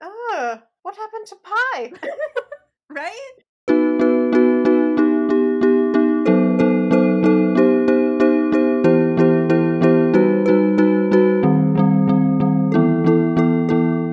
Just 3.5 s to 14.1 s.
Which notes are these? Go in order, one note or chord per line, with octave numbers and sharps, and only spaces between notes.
B3 D#4 F#4 B4
B3 D#4 F#4 B4
B3 D#4 F#4 B4
B3 D#4 F#4 B4
B3 D#4 G4
B3 D#4 G4
B3 D#4 G4
B3 D#4 G4
F#3 B3 D#4 A4 C5
F#3 B3 D#4 A4 C5
F#3 B3 D#4 A4 C5
F#3 B3 D#4 A4 C5
B3 D#4 G4 C5
B3 D#4 G4 C5
B3 D#4 G4 C5
B3 D#4 G4 C5
E3 B3 E4 G4 C5
E3 B3 E4 G4 C5
E3 B3 E4 G4 C5
E3 B3 E4 G4 C5
G3 D#4 F#4 B4
G3 D#4 F#4 B4
G3 D#4 F#4 B4
G3 D#4 F#4 B4
D#3 G3 C4
D#3 G3 C4
D#3 G3 C4
D#3 G3 C4
E3 B3 E4 A4
E3 B3 E4 A4
E3 B3 E4 A4
E3 B3 E4 A4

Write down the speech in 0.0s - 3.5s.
Ugh. What happened to pie? Right?